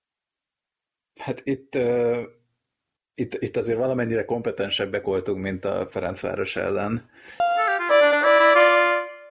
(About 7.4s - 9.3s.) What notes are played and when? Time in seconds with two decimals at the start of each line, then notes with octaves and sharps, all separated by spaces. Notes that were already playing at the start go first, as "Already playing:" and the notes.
Already playing: F5
7.58 A4
7.68 G4
7.79 F4
7.90 E4 D5
8.01 D4
8.13 D4
8.23 E4 D5
8.40 E4
8.55 F4